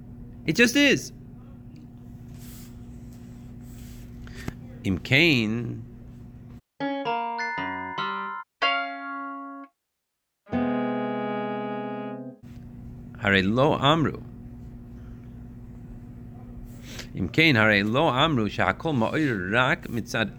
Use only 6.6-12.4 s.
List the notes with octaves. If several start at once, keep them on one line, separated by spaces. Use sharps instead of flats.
C#4
A#3 A#5 B5
F#6 A6 C7
F#2 B5
G3 C6 E6 F6
C#4 F5
C3 G#3 B3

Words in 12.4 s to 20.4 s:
Hare lo amru. Im Kain, Hare lo amru. So